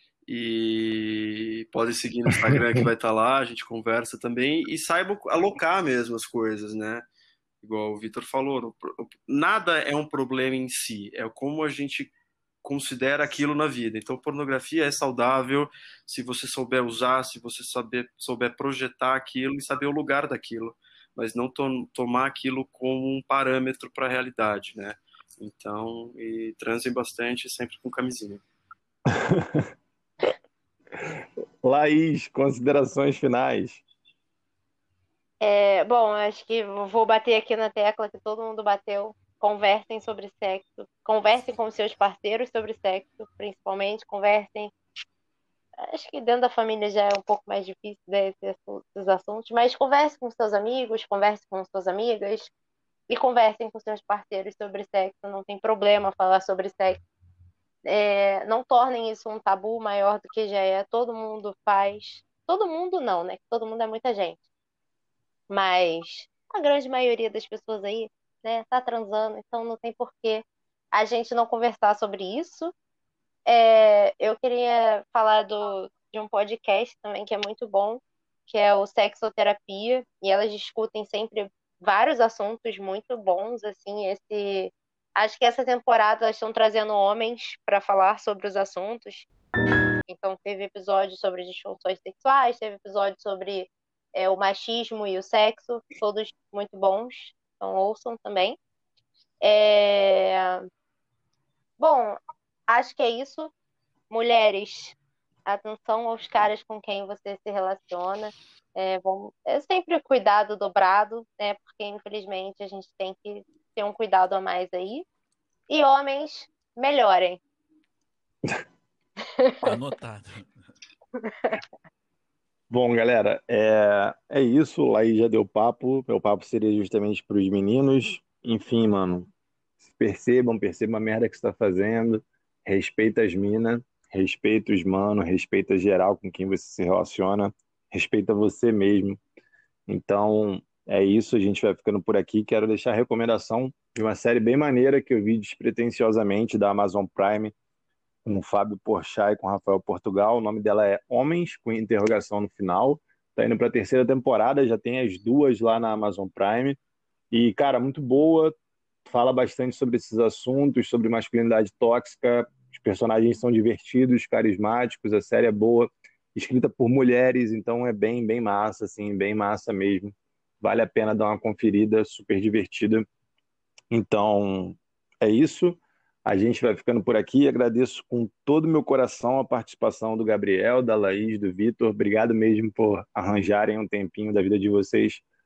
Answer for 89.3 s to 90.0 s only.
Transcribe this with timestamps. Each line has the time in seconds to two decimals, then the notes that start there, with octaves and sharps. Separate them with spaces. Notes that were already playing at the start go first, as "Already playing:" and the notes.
89.54 A#2 G3 B3 D#4 A6
89.72 G#6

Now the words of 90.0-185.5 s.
Então teve episódio sobre disfunções sexuais, teve episódio sobre é, o machismo e o sexo, todos muito bons, então ouçam também. É... Bom, acho que é isso. Mulheres, atenção aos caras com quem você se relaciona. É, bom, é sempre cuidado dobrado, né? Porque infelizmente a gente tem que ter um cuidado a mais aí. E homens, melhorem. Anotado. Bom, galera, é, é isso. O Laís já deu papo. Meu papo seria justamente para os meninos. Enfim, mano, percebam, percebam a merda que você está fazendo. Respeita as minas, respeita os manos, respeita geral com quem você se relaciona, respeita você mesmo. Então, é isso. A gente vai ficando por aqui. Quero deixar a recomendação de uma série bem maneira que eu vi despretensiosamente da Amazon Prime com o Fábio Porchat e com o Rafael Portugal. O nome dela é Homens, com interrogação no final. Tá indo para a terceira temporada, já tem as duas lá na Amazon Prime. E, cara, muito boa. Fala bastante sobre esses assuntos, sobre masculinidade tóxica. Os personagens são divertidos, carismáticos, a série é boa. Escrita por mulheres, então é bem, bem massa, assim, bem massa mesmo. Vale a pena dar uma conferida, super divertida. Então, é isso. A gente vai ficando por aqui. Agradeço com todo o meu coração a participação do Gabriel, da Laís, do Vitor. Obrigado mesmo por arranjarem um tempinho da vida de vocês